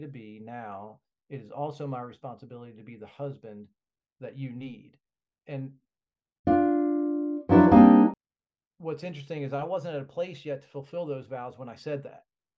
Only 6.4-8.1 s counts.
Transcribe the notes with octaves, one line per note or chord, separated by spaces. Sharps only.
D4 F4
F3 F#3 D4 E4 B4
G3 A#3 C4 D4 D#4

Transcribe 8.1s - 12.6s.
what's interesting is I wasn't at a place yet to fulfill those vows when I said that,